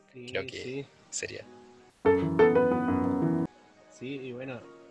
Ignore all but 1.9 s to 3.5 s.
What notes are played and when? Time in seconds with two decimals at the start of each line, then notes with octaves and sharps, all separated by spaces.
2.05 F#2 A4
2.22 E3
2.39 B3 A4
2.55 B3 B4
2.71 B3
2.88 F#2
3.05 F#2
3.22 E3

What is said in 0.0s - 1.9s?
Creo que sería.